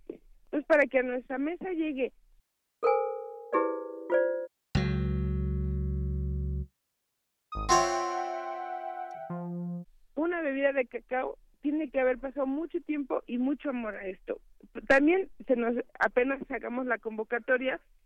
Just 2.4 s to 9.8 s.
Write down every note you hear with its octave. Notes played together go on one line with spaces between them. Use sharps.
A4 A#4 C5 G#5
E4 G4 G#4 B4 C5 D5
F4 C5 D5
C#2 F#3
G#1 D#6
C4 F4 C#5 E5 F#5 G5
F3